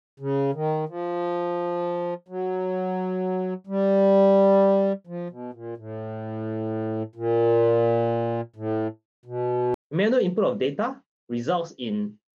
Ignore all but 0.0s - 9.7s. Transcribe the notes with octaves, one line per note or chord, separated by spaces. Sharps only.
C#3
D#3
F3
F#3
G3
F3
B2
A#2
A2
A#2
A2
B2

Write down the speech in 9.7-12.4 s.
manual input of data results in